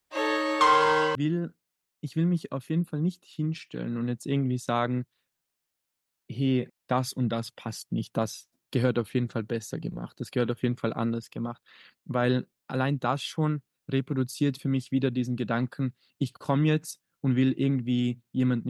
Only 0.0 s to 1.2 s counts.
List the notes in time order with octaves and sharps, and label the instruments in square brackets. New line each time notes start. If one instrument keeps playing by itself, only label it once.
[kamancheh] D#4 A4 [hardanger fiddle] C#5
[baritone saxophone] D#3 [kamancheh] B5 [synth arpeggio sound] C6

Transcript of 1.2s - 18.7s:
will, ich will mich auf jeden Fall nicht hinstellen und jetzt irgendwie sagen, hey, das und das passt nicht, das, gehört auf jeden Fall besser gemacht. Das gehört auf jeden Fall anders gemacht, weil allein das schon reproduziert für mich wieder diesen Gedanken, ich komme jetzt und will irgendwie jemanden